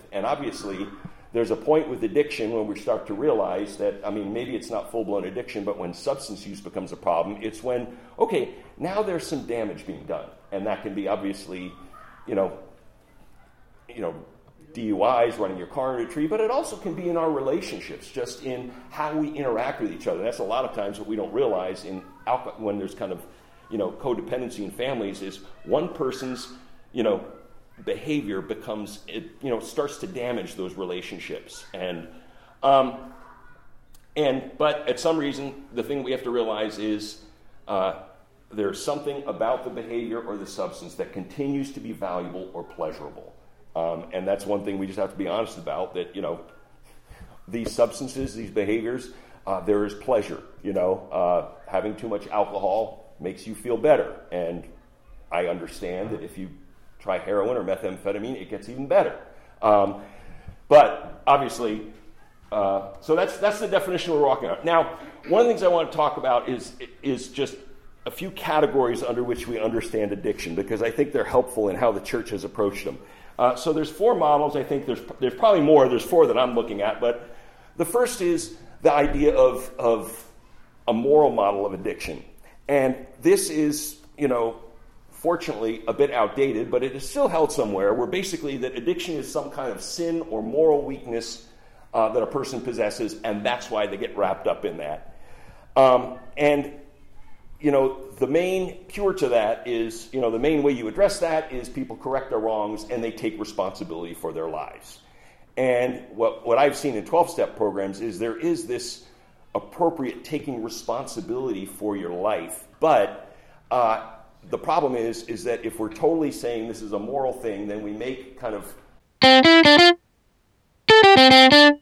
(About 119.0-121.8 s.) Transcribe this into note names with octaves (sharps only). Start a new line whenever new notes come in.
C4
E4
D4
F4
A4
G4
C4
C4
D4